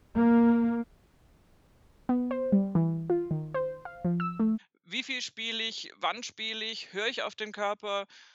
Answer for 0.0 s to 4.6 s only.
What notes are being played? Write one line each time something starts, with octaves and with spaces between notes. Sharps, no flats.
A#3
B3
C5
G3
E3
F4
D#3
C5
F5
F3
E6
A3